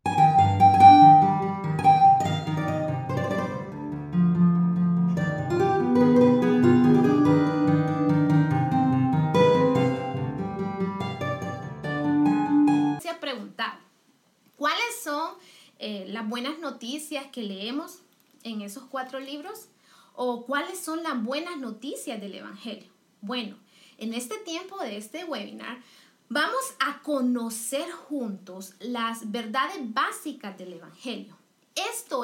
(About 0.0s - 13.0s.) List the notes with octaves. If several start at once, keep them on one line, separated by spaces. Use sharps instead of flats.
G#5
D#3 G5
G2 F5
G2 G5
G#5
D4 G5
D#3
G3
G3
D#3
G#5
D#3 G5
C3
D#5
D#3 F5
D#3
D5
C3 D#5
C3
C3 C5
D5
C5
G3 D5
C5
D2
D2
D2
F3
F3
D2
F3
D2
D#3 D5
C3
F4
C3 G4
B3
B4
D#3 G#4
C5
C3 B4
B3 G#4
C3 F4
D#3 G#4
G4
D4 G#4
D#3 B4
D4
D#3
D4
D#3
D#3
C3
C4
C3
D#3
G#3 B4
C4
C3 F5
C4
D2
G3
G3
G3
C3 F5
C3 D5
C3 D5
D2
D3 D5
D4
G#3 G#5
D4
D3 G#5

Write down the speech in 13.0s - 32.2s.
se ha preguntado cuáles son eh, las buenas noticias que leemos en esos cuatro libros? ¿O cuáles son las buenas noticias del Evangelio? Bueno, en este tiempo de este webinar Vamos a conocer juntos las verdades básicas del Evangelio. Esto